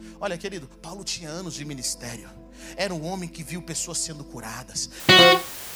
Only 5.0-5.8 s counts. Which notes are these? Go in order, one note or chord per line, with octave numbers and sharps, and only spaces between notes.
F#3 F#4
F3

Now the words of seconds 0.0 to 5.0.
Olha, querido, Paulo tinha anos de ministério. Era um homem que viu pessoas sendo curadas.